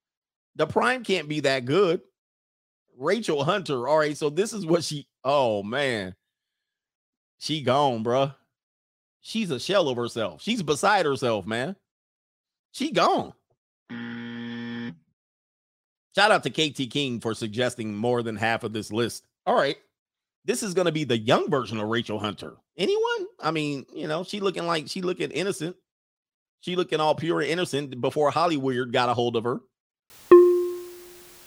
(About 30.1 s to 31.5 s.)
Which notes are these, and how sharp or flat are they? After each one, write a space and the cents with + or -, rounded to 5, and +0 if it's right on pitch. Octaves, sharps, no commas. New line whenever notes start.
F4 +25